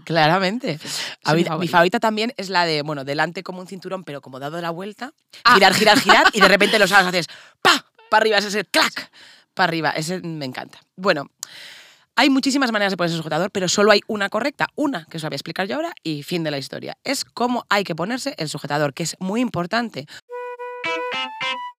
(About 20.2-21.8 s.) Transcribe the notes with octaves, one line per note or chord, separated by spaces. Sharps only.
B4
B4
E4 B4
C4 A5
C4 B5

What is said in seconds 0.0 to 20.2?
Claramente. A mi favorita. también es la de, bueno, delante como un cinturón, pero como dado la vuelta, Ah. girar, girar, girar, y de repente los alas haces ¡pa! Para arriba, ese es el clac, para arriba. Ese me encanta. Bueno, hay muchísimas maneras de ponerse el sujetador, pero solo hay una correcta, una que os voy a explicar yo ahora y fin de la historia. Es cómo hay que ponerse el sujetador, que es muy importante,